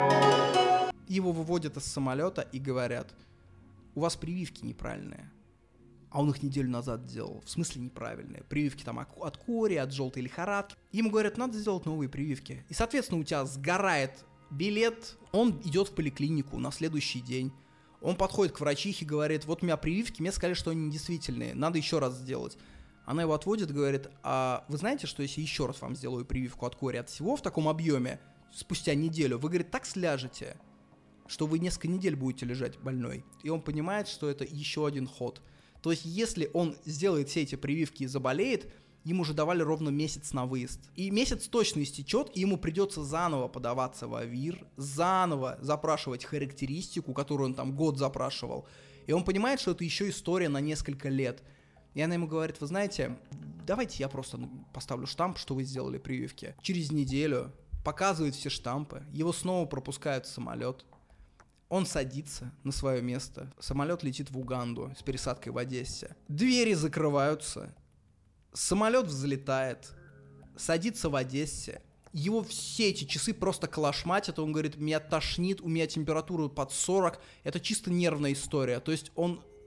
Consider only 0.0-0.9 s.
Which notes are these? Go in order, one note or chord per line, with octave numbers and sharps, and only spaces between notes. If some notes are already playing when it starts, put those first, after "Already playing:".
Already playing: C#3 F#3 B3
D#4
G#4
B4
F#4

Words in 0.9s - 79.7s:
Его выводят из самолета и говорят, у вас прививки неправильные. А он их неделю назад делал. В смысле неправильные. Прививки там от кори, от желтой лихорадки. Ему говорят, надо сделать новые прививки. И, соответственно, у тебя сгорает билет. Он идет в поликлинику на следующий день. Он подходит к врачихе говорит, вот у меня прививки, мне сказали, что они недействительные, надо еще раз сделать. Она его отводит говорит, а вы знаете, что если еще раз вам сделаю прививку от кори от всего в таком объеме, спустя неделю, вы, говорит, так сляжете, что вы несколько недель будете лежать больной. И он понимает, что это еще один ход. То есть, если он сделает все эти прививки и заболеет, ему же давали ровно месяц на выезд. И месяц точно истечет, и ему придется заново подаваться в АВИР, заново запрашивать характеристику, которую он там год запрашивал. И он понимает, что это еще история на несколько лет. И она ему говорит, вы знаете, давайте я просто поставлю штамп, что вы сделали прививки. Через неделю показывает все штампы, его снова пропускают в самолет. Он садится на свое место. Самолет летит в Уганду с пересадкой в Одессе. Двери закрываются. Самолет взлетает. Садится в Одессе. Его все эти часы просто калашматят. Он говорит, меня тошнит, у меня температура под 40. Это чисто нервная история. То есть он